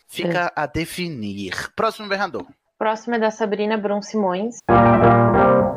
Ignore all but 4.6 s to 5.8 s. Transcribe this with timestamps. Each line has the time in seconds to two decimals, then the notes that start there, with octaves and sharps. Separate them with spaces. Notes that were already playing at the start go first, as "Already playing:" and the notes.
4.69 A#2 G3 A#3 G#5
4.78 A#5
4.85 G5
4.94 E5
5.02 A#2 G3 A#3
5.34 C3 G3 A#3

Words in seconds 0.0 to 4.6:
Fica a definir. Próximo berrador. Próximo é da Sabrina Bron Simões.